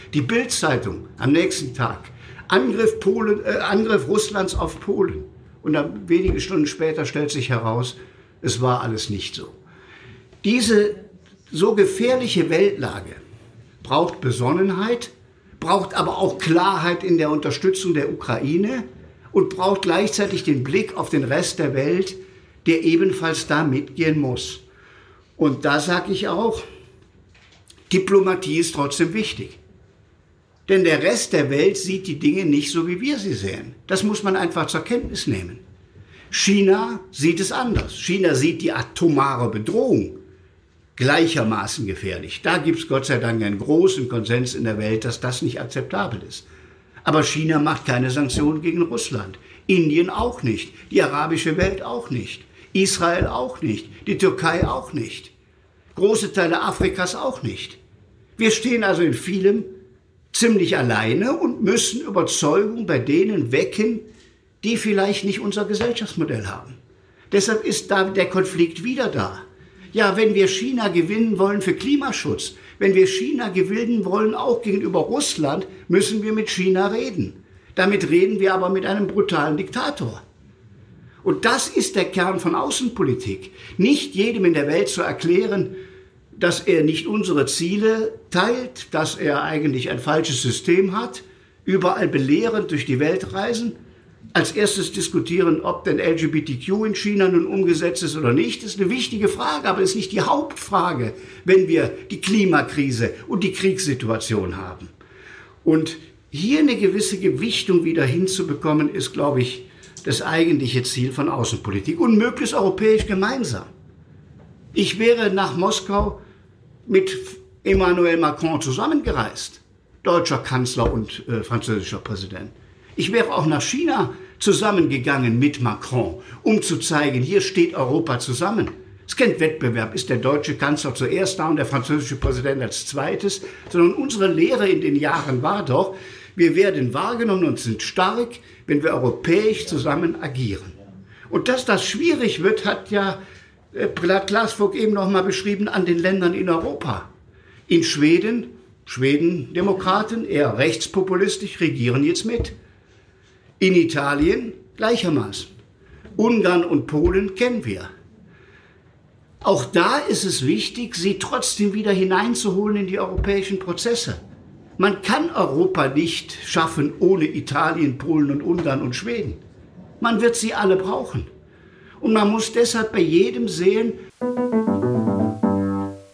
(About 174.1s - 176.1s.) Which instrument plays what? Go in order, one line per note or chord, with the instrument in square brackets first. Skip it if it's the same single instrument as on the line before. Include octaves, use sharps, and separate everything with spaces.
[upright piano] B3
B3
A3
G2
B2
A2
G2
A2
G2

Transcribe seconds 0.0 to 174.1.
Die Bildzeitung am nächsten Tag. Angriff, Polen, äh, Angriff Russlands auf Polen. Und dann wenige Stunden später stellt sich heraus, es war alles nicht so. Diese so gefährliche Weltlage braucht Besonnenheit, braucht aber auch Klarheit in der Unterstützung der Ukraine und braucht gleichzeitig den Blick auf den Rest der Welt, der ebenfalls da mitgehen muss. Und da sage ich auch, Diplomatie ist trotzdem wichtig. Denn der Rest der Welt sieht die Dinge nicht so, wie wir sie sehen. Das muss man einfach zur Kenntnis nehmen. China sieht es anders. China sieht die atomare Bedrohung gleichermaßen gefährlich. Da gibt es Gott sei Dank einen großen Konsens in der Welt, dass das nicht akzeptabel ist. Aber China macht keine Sanktionen gegen Russland. Indien auch nicht. Die arabische Welt auch nicht. Israel auch nicht. Die Türkei auch nicht. Große Teile Afrikas auch nicht. Wir stehen also in vielem ziemlich alleine und müssen Überzeugung bei denen wecken, die vielleicht nicht unser Gesellschaftsmodell haben. Deshalb ist da der Konflikt wieder da. Ja, wenn wir China gewinnen wollen für Klimaschutz, wenn wir China gewinnen wollen auch gegenüber Russland, müssen wir mit China reden. Damit reden wir aber mit einem brutalen Diktator. Und das ist der Kern von Außenpolitik. Nicht jedem in der Welt zu erklären, dass er nicht unsere Ziele teilt, dass er eigentlich ein falsches System hat, überall belehrend durch die Welt reisen, als erstes diskutieren, ob denn LGBTQ in China nun umgesetzt ist oder nicht. Ist eine wichtige Frage, aber ist nicht die Hauptfrage, wenn wir die Klimakrise und die Kriegssituation haben. Und hier eine gewisse Gewichtung wieder hinzubekommen, ist, glaube ich, das eigentliche Ziel von Außenpolitik und möglichst europäisch gemeinsam. Ich wäre nach Moskau mit Emmanuel Macron zusammengereist, deutscher Kanzler und äh, französischer Präsident. Ich wäre auch nach China zusammengegangen mit Macron, um zu zeigen, hier steht Europa zusammen. Es kennt Wettbewerb, ist der deutsche Kanzler zuerst da und der französische Präsident als zweites, sondern unsere Lehre in den Jahren war doch, wir werden wahrgenommen und sind stark, wenn wir europäisch zusammen agieren. Und dass das schwierig wird, hat ja äh, Glasvogt eben noch mal beschrieben an den Ländern in Europa. In Schweden, Schweden Demokraten, eher rechtspopulistisch, regieren jetzt mit. In Italien gleichermaßen. Ungarn und Polen kennen wir. Auch da ist es wichtig, sie trotzdem wieder hineinzuholen in die europäischen Prozesse. Man kann Europa nicht schaffen ohne Italien, Polen und Ungarn und Schweden. Man wird sie alle brauchen. Und man muss deshalb bei jedem sehen,